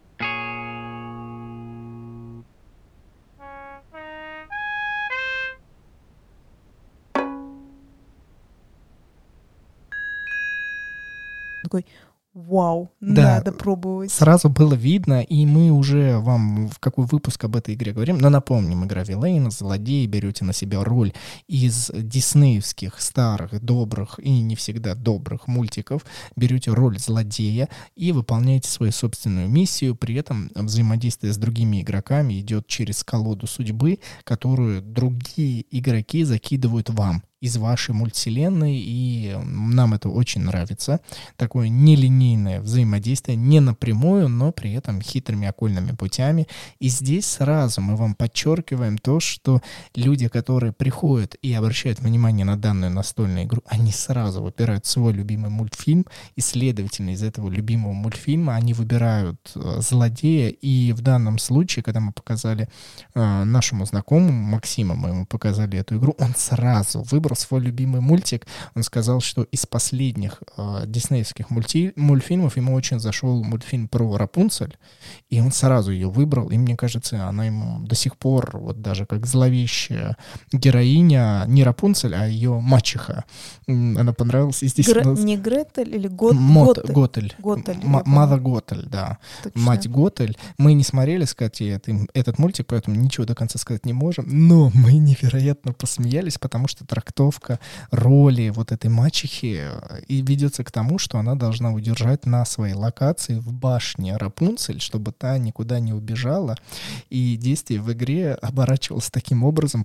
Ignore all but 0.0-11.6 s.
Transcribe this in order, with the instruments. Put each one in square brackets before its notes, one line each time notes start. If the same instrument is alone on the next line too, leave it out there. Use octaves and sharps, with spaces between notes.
[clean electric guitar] A#2 G#4 C#5
[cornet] C#4
D#4
G#5
C5
[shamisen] C#4 B4
[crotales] G#6
G#6 D#7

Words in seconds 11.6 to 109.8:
такой, вау, Да. надо пробовать. Сразу было видно, и мы уже вам в какой выпуск об этой игре говорим. Но напомним, игра Вилейнос, злодеи, берете на себя роль из диснеевских старых, добрых и не всегда добрых мультиков, берете роль злодея и выполняете свою собственную миссию, при этом взаимодействие с другими игроками идет через колоду судьбы, которую другие игроки закидывают вам из вашей мультивселенной, и нам это очень нравится. Такое нелинейное взаимодействие, не напрямую, но при этом хитрыми окольными путями. И здесь сразу мы вам подчеркиваем то, что люди, которые приходят и обращают внимание на данную настольную игру, они сразу выбирают свой любимый мультфильм, и, следовательно, из этого любимого мультфильма они выбирают э, злодея, и в данном случае, когда мы показали э, нашему знакомому Максиму, мы ему показали эту игру, он сразу выбрал свой любимый мультик. Он сказал, что из последних э, диснеевских мульти- мультфильмов ему очень зашел мультфильм про Рапунцель, и он сразу ее выбрал, и мне кажется, она ему до сих пор, вот даже как зловещая героиня, не Рапунцель, а ее мачеха. Она понравилась, и здесь... Гре- нас- Не Гретель или Гот... Мот- Готель? Готель. М- Мада. Готель, да. Точно. Мать Готель. Мы не смотрели Катей этот, этот мультик, поэтому ничего до конца сказать не можем. Но мы невероятно посмеялись, потому что трактовка роли вот этой мачехи э, и ведется к тому, что она должна удержать на своей локации в башне Рапунцель, чтобы та никуда не убежала. И действие в игре оборачивалось таким образом.